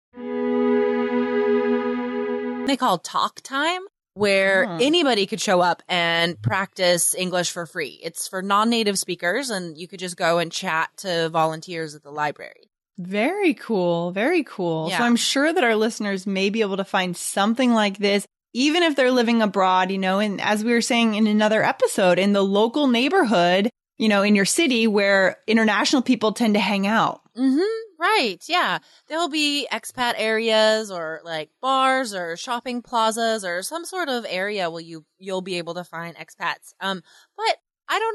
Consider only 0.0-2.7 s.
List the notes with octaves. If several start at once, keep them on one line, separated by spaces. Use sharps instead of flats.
B3 G#4